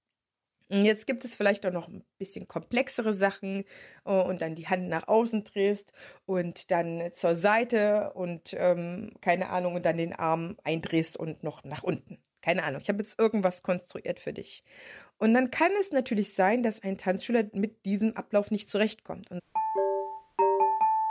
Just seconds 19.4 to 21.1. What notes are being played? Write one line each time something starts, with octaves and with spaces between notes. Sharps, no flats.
A5
G4 D5
G4 D5 A#5
A5
A5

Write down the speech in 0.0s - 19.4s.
Jetzt gibt es vielleicht auch noch ein bisschen komplexere Sachen äh, und dann die Hand nach außen drehst und dann zur Seite und ähm, keine Ahnung und dann den Arm eindrehst und noch nach unten. Keine Ahnung, ich habe jetzt irgendwas konstruiert für dich. Und dann kann es natürlich sein, dass ein Tanzschüler mit diesem Ablauf nicht zurechtkommt und